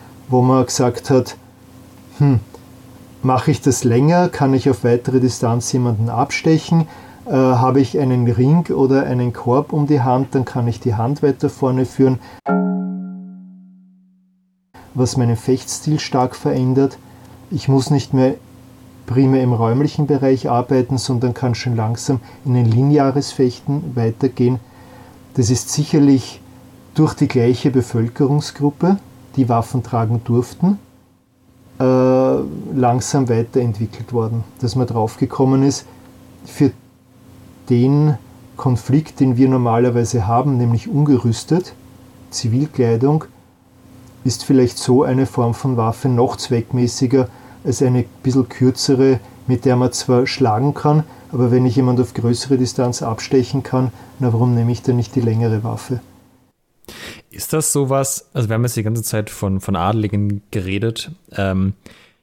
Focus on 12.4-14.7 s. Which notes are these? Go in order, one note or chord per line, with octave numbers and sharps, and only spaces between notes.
F#3 C#4 G#4 C#5 F5 G#5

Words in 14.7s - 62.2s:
was meinen Fechtstil stark verändert. Ich muss nicht mehr primär im räumlichen Bereich arbeiten, sondern kann schon langsam in ein lineares Fechten weitergehen. Das ist sicherlich durch die gleiche Bevölkerungsgruppe, die Waffen tragen durften, äh, langsam weiterentwickelt worden. Dass man draufgekommen ist, für den Konflikt, den wir normalerweise haben, nämlich ungerüstet, Zivilkleidung, ist vielleicht so eine Form von Waffe noch zweckmäßiger als eine bisschen kürzere, mit der man zwar schlagen kann, aber wenn ich jemand auf größere Distanz abstechen kann, na warum nehme ich dann nicht die längere Waffe? Ist das sowas, also wir haben jetzt die ganze Zeit von, von Adeligen geredet, ähm,